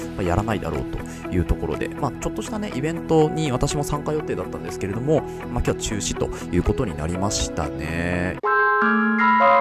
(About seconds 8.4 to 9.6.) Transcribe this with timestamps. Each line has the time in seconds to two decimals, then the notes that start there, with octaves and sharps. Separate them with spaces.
8.43 G#4 G#5 C6 E6 G6
8.82 A3 D6 F6 G#6
9.19 B5 E6 F6 A#6 C7
9.40 C#5 F5 C6 D#6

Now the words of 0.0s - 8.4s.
ま、やらないだろうというところで、まあ、ちょっとしたね、イベントに私も参加予定だったんですけれども、まあ、今日は中止ということになりましたね。